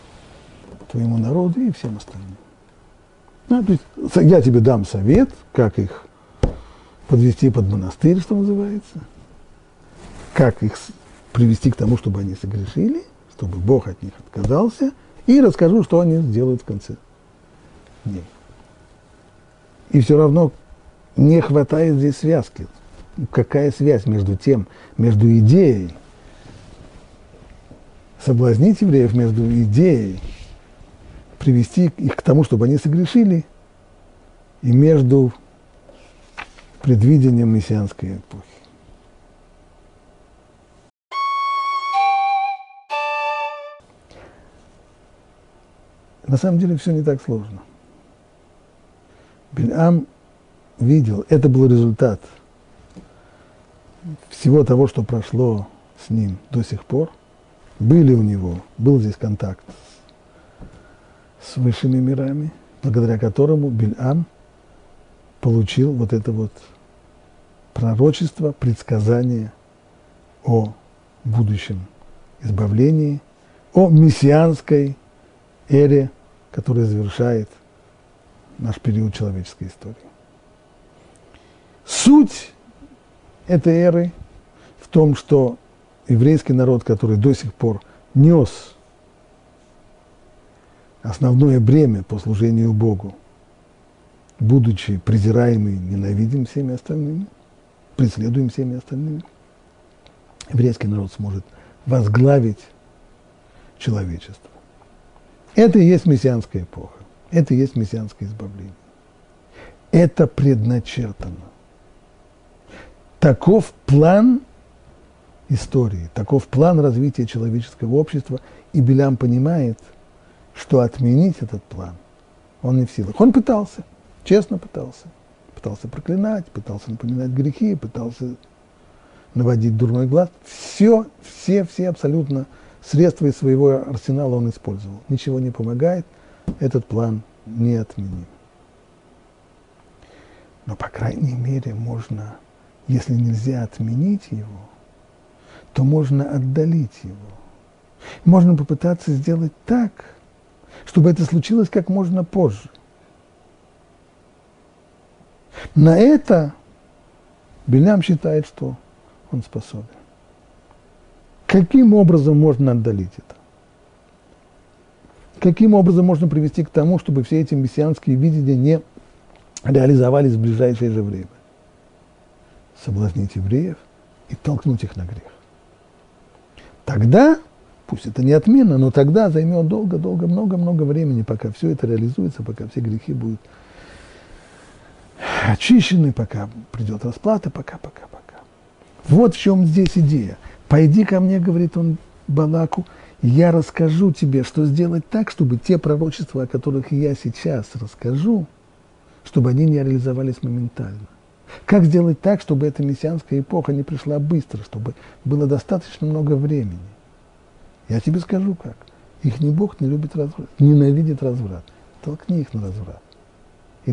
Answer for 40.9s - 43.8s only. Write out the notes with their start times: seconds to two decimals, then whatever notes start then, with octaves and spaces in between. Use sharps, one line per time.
41.12 C#6
41.93 G5
42.90 D5 A5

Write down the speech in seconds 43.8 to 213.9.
На самом деле все не так сложно. Бельам видел, это был результат всего того, что прошло с ним до сих пор. Были у него, был здесь контакт с высшими мирами, благодаря которому Бельам получил вот это вот пророчество, предсказание о будущем избавлении, о мессианской эре который завершает наш период человеческой истории. Суть этой эры в том, что еврейский народ, который до сих пор нес основное бремя по служению Богу, будучи презираемый, ненавидим всеми остальными, преследуем всеми остальными, еврейский народ сможет возглавить человечество. Это и есть мессианская эпоха. Это и есть мессианское избавление. Это предначертано. Таков план истории, таков план развития человеческого общества, и Белям понимает, что отменить этот план он не в силах. Он пытался, честно пытался. Пытался проклинать, пытался напоминать грехи, пытался наводить дурной глаз. Все, все, все абсолютно средства из своего арсенала он использовал. Ничего не помогает, этот план не отменим. Но, по крайней мере, можно, если нельзя отменить его, то можно отдалить его. Можно попытаться сделать так, чтобы это случилось как можно позже. На это Белям считает, что он способен. Каким образом можно отдалить это? Каким образом можно привести к тому, чтобы все эти мессианские видения не реализовались в ближайшее же время? Соблазнить евреев и толкнуть их на грех. Тогда, пусть это не отмена, но тогда займет долго-долго, много-много времени, пока все это реализуется, пока все грехи будут очищены, пока придет расплата, пока, пока, пока. Вот в чем здесь идея– Пойди ко мне, говорит он Балаку, я расскажу тебе, что сделать так, чтобы те пророчества, о которых я сейчас расскажу, чтобы они не реализовались моментально. Как сделать так, чтобы эта мессианская эпоха не пришла быстро, чтобы было достаточно много времени? Я тебе скажу как. Их не Бог не любит разврат, ненавидит разврат. Толкни их на разврат. И